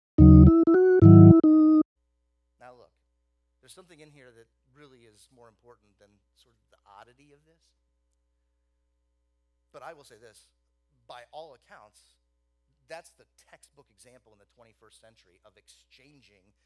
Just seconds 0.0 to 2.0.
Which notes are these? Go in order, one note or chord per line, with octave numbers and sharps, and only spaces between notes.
D#2 C#3 F#3 D#4
E4
E4
F#4
G#2 D#3 F#3 E4
D#4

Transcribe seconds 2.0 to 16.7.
Now, look, there's something in here that really is more important than sort of the oddity of this. But I will say this by all accounts, that's the textbook example in the 21st century of exchanging